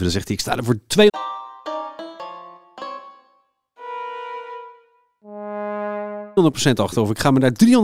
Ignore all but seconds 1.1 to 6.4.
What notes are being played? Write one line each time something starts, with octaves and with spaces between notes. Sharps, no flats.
G4 C5 G5 A#5
C#4 D#4 D5 G#5
E4
F3 C#5
C4 C#5
A#4 B4
G#3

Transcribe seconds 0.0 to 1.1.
Dan zegt hij, ik sta er voor